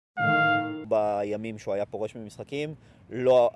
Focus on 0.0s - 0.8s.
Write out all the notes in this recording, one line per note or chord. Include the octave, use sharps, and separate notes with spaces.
A2 D#3 F5